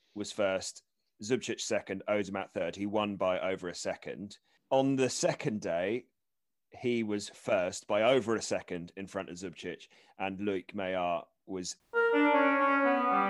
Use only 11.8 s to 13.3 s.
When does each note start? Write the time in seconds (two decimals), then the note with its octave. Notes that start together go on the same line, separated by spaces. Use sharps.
11.94 A#4
12.14 D4
12.33 C#4
12.59 C#4
12.85 B3
13.11 G3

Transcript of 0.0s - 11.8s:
was first, Zubcic second, Odermatt third. He won by over a second. On the second day, he was first by over a second in front of Zubcic, and Loic Meillard was